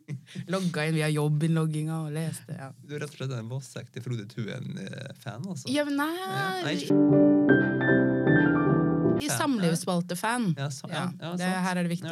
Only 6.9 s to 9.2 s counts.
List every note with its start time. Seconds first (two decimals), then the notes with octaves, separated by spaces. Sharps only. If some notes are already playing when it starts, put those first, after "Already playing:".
Already playing: D3 G3 D4
7.09 D3 G3 D4
7.48 C3 G3 C4 E4 G6
7.81 A6
7.87 C3 G3 C4 E4 G6
8.26 E2 D3 G3 A6
8.36 G6
8.46 F6
8.55 D6
8.66 E2 D3 G3
9.04 A#2 G3 E4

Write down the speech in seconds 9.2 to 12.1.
samlivsvalgte-fan. Ja, sam ja, ja, det, her er det viktig.